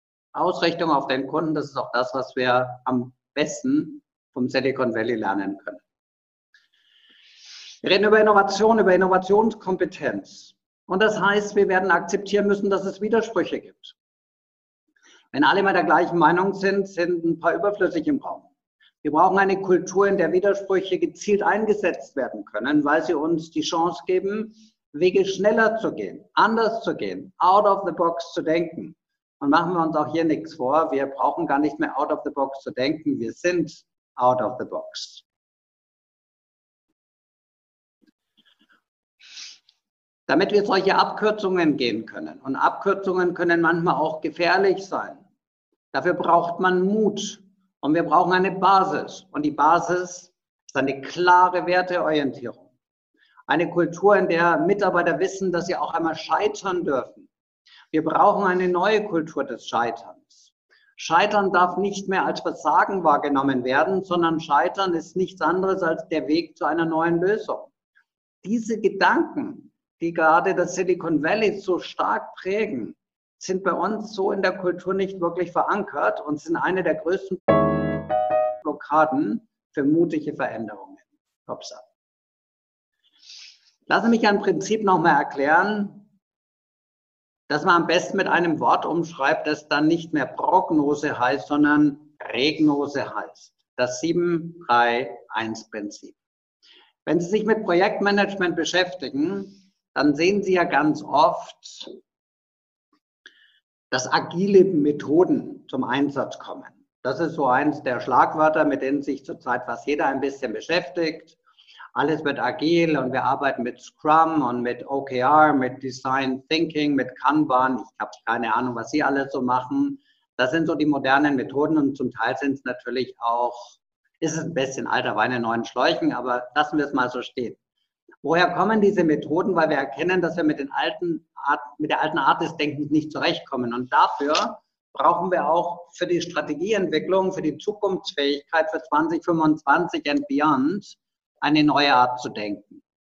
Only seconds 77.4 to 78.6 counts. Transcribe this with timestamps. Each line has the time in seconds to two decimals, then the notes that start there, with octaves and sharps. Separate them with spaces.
77.48 E2 D#3 G#3 C#5 E5
78.09 D#5 F#5
78.30 D#5 F#5